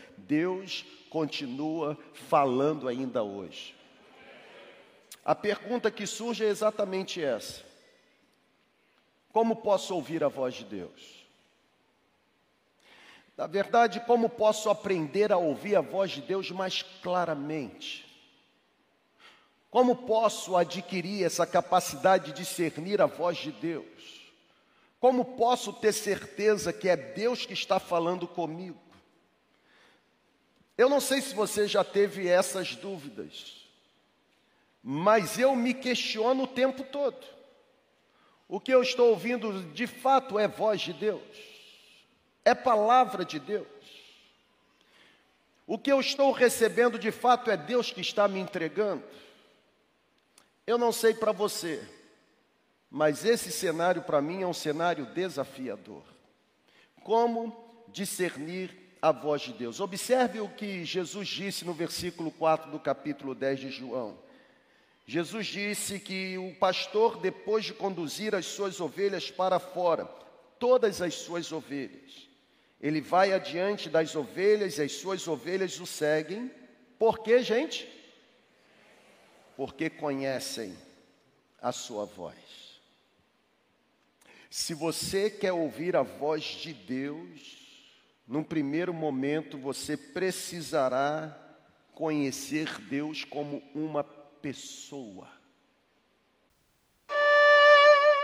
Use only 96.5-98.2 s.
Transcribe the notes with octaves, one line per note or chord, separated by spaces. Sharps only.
D5